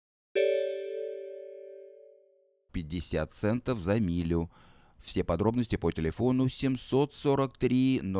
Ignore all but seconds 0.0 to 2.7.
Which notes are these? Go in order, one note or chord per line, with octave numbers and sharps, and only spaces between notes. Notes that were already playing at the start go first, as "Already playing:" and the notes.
G4 A4 C#5 D5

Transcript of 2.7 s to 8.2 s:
50 центов за милю. Все подробности по телефону 743